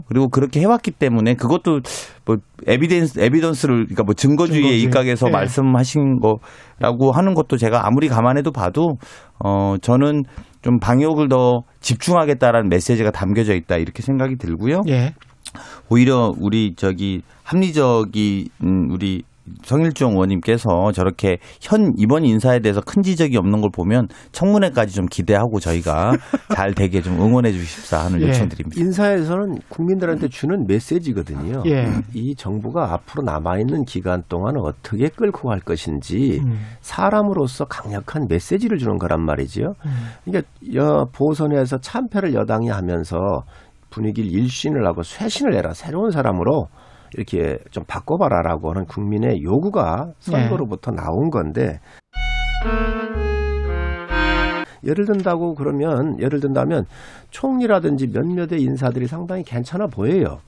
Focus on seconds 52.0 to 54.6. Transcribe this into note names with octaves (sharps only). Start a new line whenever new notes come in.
D#1 F#5
A3 A#3
C#2 G#4
F3
F#1 F3 D#4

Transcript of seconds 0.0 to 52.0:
그리고 그렇게 해왔기 때문에 그것도 뭐 에비덴스 에비던스를 그러니까 뭐 증거주의에 증거주의. 입각해서 예. 말씀하신 거라고 하는 것도 제가 아무리 감안해도 봐도 어 저는 좀 방역을 더 집중하겠다라는 메시지가 담겨져 있다 이렇게 생각이 들고요. 예. 오히려 우리 저기 합리적인 음, 우리 성일종 의원님께서 저렇게 현 이번 인사에 대해서 큰 지적이 없는 걸 보면 청문회까지 좀 기대하고 저희가 잘 되게 좀 응원해 주십사 하는 예. 요청드립니다. 인사에서는 국민들한테 주는 메시지거든요. 예. 이 정부가 앞으로 남아있는 기간 동안 어떻게 끌고 갈 것인지 음. 사람으로서 강력한 메시지를 주는 거란 말이지요. 음. 그러니까 여 보선에서 참패를 여당이 하면서 분위기를 일신을 하고 쇄신을 해라 새로운 사람으로 이렇게 좀 바꿔봐라라고 하는 국민의 요구가 선거로부터 나온 건데